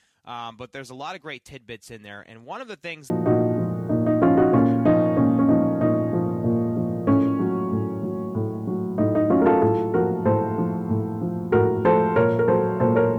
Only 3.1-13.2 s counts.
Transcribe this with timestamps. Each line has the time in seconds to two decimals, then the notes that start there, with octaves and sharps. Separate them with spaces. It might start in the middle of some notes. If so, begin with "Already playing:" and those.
Already playing: A#2 F3 D#4 F#4
3.26 A#2 D#4 F#4
3.58 F3
3.89 A#2 D#4
4.06 D#4
4.21 F3 C#4 F4
4.37 D#4 F#4
4.53 A#2 C#4 F4
4.85 F3 D#4
5.17 A#2 C#4
5.39 C#4
5.49 F3 D#4
5.80 A#2 D#4
6.13 F3
6.44 A#2
6.76 F3
7.07 A2 C#4
7.39 F#3
7.72 A2
8.03 F#3
8.35 A2
8.67 F#3
8.98 A2 D#4
9.15 D#4
9.30 F#3 C#4 F4
9.41 A#4
9.46 F4 A4
9.62 A2 F4 A4
9.94 F3 F#4 A#4
10.25 A2 A4 C5
10.58 F3
10.90 A2
11.21 F3
11.52 A2 F#4 A#4
11.85 F3 A4 C5
12.16 A#2 A#4 C#5
12.39 A#4
12.48 F#3 A4 C5
12.80 A#2 A4 C5
12.95 A#4 C#5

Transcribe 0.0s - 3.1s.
Um, but there's a lot of great tidbits in there, and one of the things